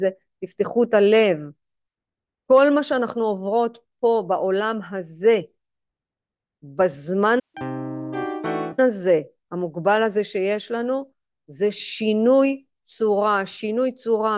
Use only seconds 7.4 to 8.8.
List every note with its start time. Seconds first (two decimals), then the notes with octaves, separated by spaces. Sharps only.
7.57 C3 D#4 G5
8.13 D4 F#4 G4
8.44 E3 A3 D4 F#4 G5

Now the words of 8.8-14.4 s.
הזה, המוגבל הזה שיש לנו, זה שינוי צורה, שינוי צורה